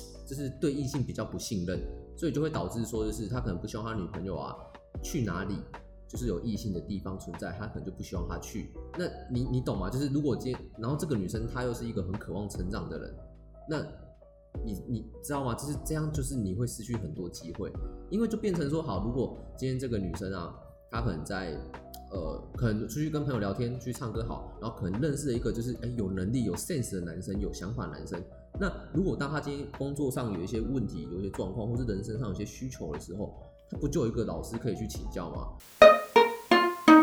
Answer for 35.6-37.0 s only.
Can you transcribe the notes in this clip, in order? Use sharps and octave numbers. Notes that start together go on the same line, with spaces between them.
D#5
A#4
F4
D#4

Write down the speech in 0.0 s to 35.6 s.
就是对异性比较不信任，所以就会导致说就是他可能不希望他女朋友啊去哪里。就是有异性的地方存在，他可能就不希望他去。那你你懂吗？就是如果今然后这个女生她又是一个很渴望成长的人，那你你知道吗？就是这样，就是你会失去很多机会，因为就变成说，好，如果今天这个女生啊，他可能在 呃，可能出去跟朋友聊天，去唱歌好，然后可能认识了一个就是哎有能力有 sense 的男生，有想法男生。那如果当他今天工作上有一些问题、有一些状况，或是人生上有些需求的时候，他不就有一个老师可以去请教吗？